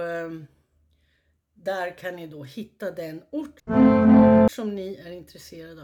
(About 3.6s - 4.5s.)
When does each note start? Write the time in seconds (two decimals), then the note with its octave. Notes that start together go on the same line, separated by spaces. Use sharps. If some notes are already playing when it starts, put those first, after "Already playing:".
3.72 F#2 C#3 A3 C4
4.07 A3 C4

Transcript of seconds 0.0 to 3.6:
ehm, där kan ni då hitta den ort